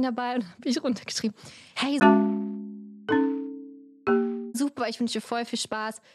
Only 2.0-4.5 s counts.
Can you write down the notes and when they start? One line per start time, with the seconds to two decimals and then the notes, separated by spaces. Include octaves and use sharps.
2.01 G#3 C#4 F#4 E5 A5
3.09 C#4 D#4 A4
4.07 A#3 G4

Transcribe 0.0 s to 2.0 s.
dabei. Und habe ich runtergeschrieben, hey,